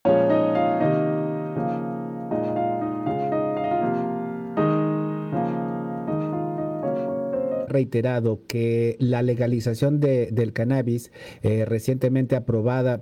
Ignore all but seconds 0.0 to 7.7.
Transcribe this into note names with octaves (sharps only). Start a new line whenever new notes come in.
A#2 F3 G#3 C#4 C#5
D#4 D#5
F4 F5
C3 D#3 A#3 D#4 D#5
C#3 F3 A#3
A#2 G#3 D#4 D#5
D#5
F4 F5
D#4 D#5
C#3 G#3 F4 F5
D#4 D#5
F5
D#5
F4 F5
C3 F3 A#3
D#3 G#3 D#4 D#5
C#3 F3 A#3
D#3 G#3 D#4 D#5
F4 F5
D#4 D#5
C#3 F#3 A#3 C#4 C#5
C#4 C#5
C4 C5
D#5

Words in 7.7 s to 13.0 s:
reiterado que la legalización de, del cannabis eh, recientemente aprobada